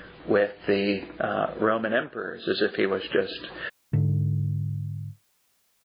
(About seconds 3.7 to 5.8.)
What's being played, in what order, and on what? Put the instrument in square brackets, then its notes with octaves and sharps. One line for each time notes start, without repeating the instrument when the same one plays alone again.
[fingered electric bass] G#2 D3